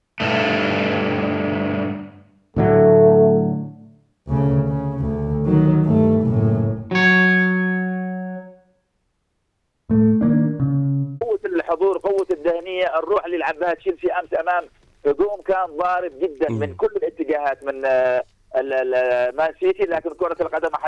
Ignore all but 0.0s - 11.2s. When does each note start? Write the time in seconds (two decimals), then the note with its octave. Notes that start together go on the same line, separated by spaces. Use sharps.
0.20 G2 A3
2.56 A2 D3 F#3 A3
4.27 D2 C#3
4.67 C#3
4.99 D2
5.45 D#3 F#3
5.84 G2 A3
6.21 F#1 A2
6.91 F#3 C#5
9.90 A2 A3
10.21 D#3 A#3 D4
10.60 C#3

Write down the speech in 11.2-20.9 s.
قوة الحضور قوة الذهنية الروح اللي لعبها تشيلسي أمس أمام هجوم كان ضارب جدا من كل الاتجاهات من آه، مان سيتي لكن كرة القدم